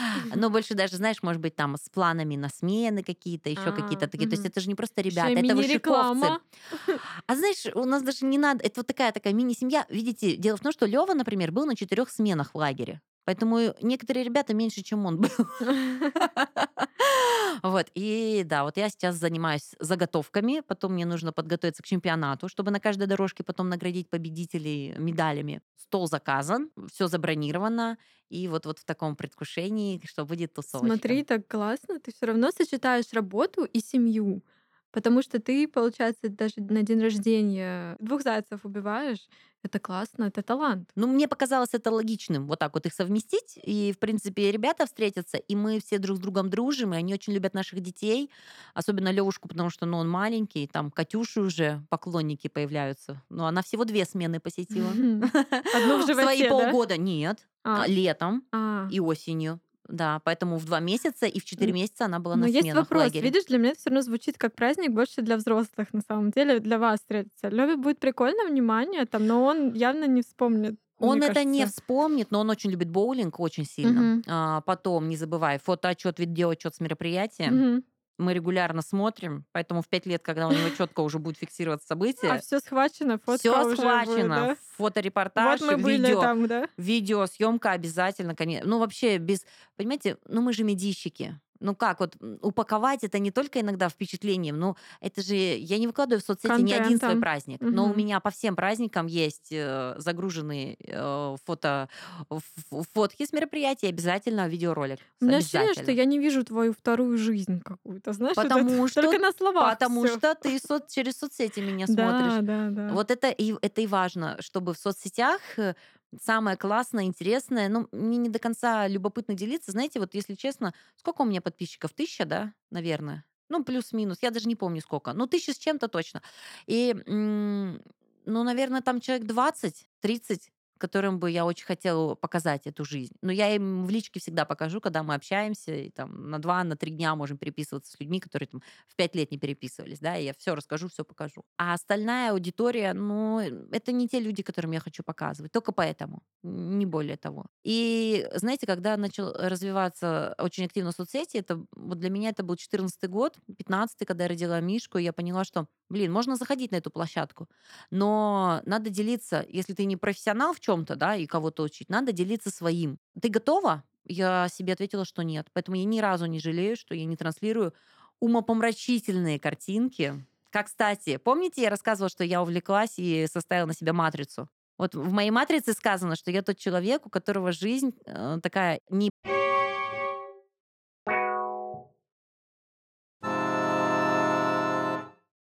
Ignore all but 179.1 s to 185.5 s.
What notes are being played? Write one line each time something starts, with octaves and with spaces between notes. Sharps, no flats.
G4 C#5
G#3 F#4 B4
G#2 C3 F3 G#3 A5 E6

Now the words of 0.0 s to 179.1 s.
Но больше даже, знаешь, может быть, там с планами на смены какие-то, еще А, какие-то такие. То есть это же не просто ребята, Ещё и это вышиковцы. А знаешь, у нас даже не надо, это вот такая такая мини-семья. Видите, дело в том, что Лева, например, был на четырех сменах в лагере. Поэтому некоторые ребята меньше, чем он был. Вот, и да, вот я сейчас занимаюсь заготовками, потом мне нужно подготовиться к чемпионату, чтобы на каждой дорожке потом наградить победителей медалями. Стол заказан, все забронировано, и вот, вот в таком предвкушении, что будет тусовочка. Смотри, так классно. Ты все равно сочетаешь работу и семью. Потому что ты, получается, даже на день рождения двух зайцев убиваешь. Это классно, это талант. Ну, мне показалось это логичным, вот так вот их совместить. И, в принципе, ребята встретятся, и мы все друг с другом дружим, и они очень любят наших детей, особенно Левушку, потому что ну, он маленький, там Катюши уже поклонники появляются. Но она всего две смены посетила. Одну в животе, Свои да? полгода нет, А. летом А. и осенью. Да, поэтому в два месяца и в четыре месяца она была Но на есть сменах в вопрос. лагере. Видишь, для меня это все равно звучит как праздник больше для взрослых, на самом деле, для вас встретиться. Леве будет прикольно, внимание, там, но он явно не вспомнит. Он это не кажется. вспомнит, но он очень любит боулинг очень сильно. Мгм. А, потом, не забывай, фотоотчет, видеоотчет с мероприятия. Мгм. Мы регулярно смотрим, поэтому в пять лет, когда у него четко уже будет фиксироваться событие, А все схвачено, фотка все схвачено. будет, да? Фоторепортаж, Вот мы были видео, там, да? видеосъемка обязательно, конечно. Ну, вообще, без... Понимаете, ну, мы же медийщики. Ну как, вот упаковать это не только иногда впечатлением, ну это же, я не выкладываю в соцсети ни один свой Контентом. праздник, но у меня по всем праздникам есть э, загруженные э, фото, фотки с мероприятий, обязательно видеоролик. У меня ощущение, что я не вижу твою вторую жизнь какую-то, знаешь? Потому это что- Только на словах Потому всё. что ты со- через соцсети меня Да, смотришь. да, да. Вот это и, это и важно, чтобы в соцсетях э, самое классное, интересное, ну, мне не до конца любопытно делиться. Знаете, вот если честно, сколько у меня подписчиков? Тысяча, да, наверное? Ну, плюс-минус, я даже не помню сколько. Ну, тысяча с чем-то точно. И, ну, наверное, там человек 20-30, которым бы я очень хотела показать эту жизнь. Но я им в личке всегда покажу, когда мы общаемся, и там на два, на три дня можем переписываться с людьми, которые там в пять лет не переписывались, да, и я все расскажу, все покажу. А остальная аудитория, ну, это не те люди, которым я хочу показывать, только поэтому, не более того. И знаете, когда начал развиваться очень активно соцсети, это вот для меня это был 14 год, 15 когда я родила Мишку, я поняла, что, блин, можно заходить на эту площадку, но надо делиться, если ты не профессионал в чем-то, да, и кого-то учить, надо делиться своим. Ты готова? Я себе ответила, что нет. Поэтому я ни разу не жалею, что я не транслирую умопомрачительные картинки. Как, кстати, помните, я рассказывала, что я увлеклась и составила на себя матрицу? Вот в моей матрице сказано, что я тот человек, у которого жизнь э, такая не